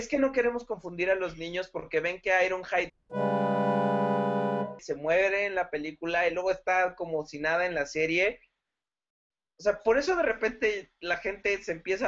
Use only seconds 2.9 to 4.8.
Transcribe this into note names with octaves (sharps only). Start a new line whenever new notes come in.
C#3 G3 G#3 B4